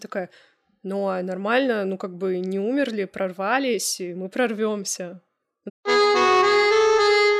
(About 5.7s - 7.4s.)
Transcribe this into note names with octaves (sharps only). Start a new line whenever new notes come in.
B3 G#4
B3 F#4
G#4
A4
G#4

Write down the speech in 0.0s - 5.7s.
и такая, ну, а нормально, ну, как бы не умерли, прорвались, и мы прорвемся. Ну,